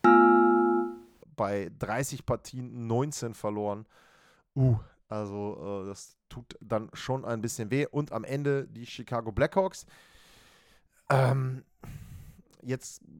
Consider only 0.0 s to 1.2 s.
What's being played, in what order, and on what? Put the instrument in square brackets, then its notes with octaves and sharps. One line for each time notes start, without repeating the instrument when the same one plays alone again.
[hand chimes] A3 B3 F4 G#5 E6 F6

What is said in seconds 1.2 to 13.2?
Bei 30 Partien 19 verloren. Uh, also äh, das tut dann schon ein bisschen weh. Und am Ende die Chicago Blackhawks ähm, jetzt,